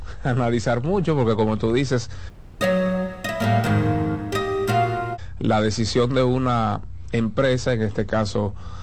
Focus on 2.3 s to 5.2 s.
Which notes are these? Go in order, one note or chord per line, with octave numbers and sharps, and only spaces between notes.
F#3 C#5 D#5
E4 D#5
A2 G3 A#3
F2 G#2 D#3
G4 D#5
A#2 F4 F#4